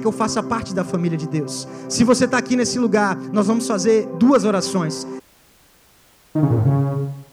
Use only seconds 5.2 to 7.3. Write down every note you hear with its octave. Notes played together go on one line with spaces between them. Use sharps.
D#3
C#3
A#2
A2
C#3